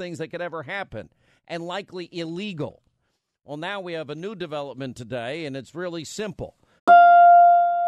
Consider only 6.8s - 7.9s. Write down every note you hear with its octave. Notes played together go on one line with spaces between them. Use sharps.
F5